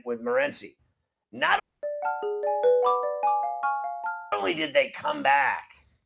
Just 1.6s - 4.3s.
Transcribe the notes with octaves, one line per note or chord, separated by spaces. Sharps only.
D5
F#5 A5 F6
G#4
D5 G#5
B4
F#5 B5 D6
D5
G#5 D6
F5
G#5 C#6 F6
F5
A5 F6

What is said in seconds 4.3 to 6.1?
only did they come back